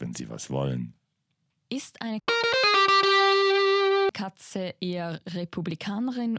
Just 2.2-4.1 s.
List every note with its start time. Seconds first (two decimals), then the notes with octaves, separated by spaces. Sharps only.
2.29 A#4
2.44 A#4
2.53 C5
2.63 G#4
2.74 G4
2.88 G4
3.03 G4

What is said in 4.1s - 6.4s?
Katze eher Republikanerin